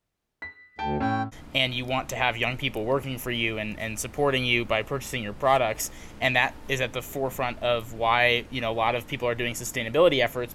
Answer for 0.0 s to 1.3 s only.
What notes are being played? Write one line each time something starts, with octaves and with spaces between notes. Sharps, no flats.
B6
D2 G5 A5
A2 C#4 G5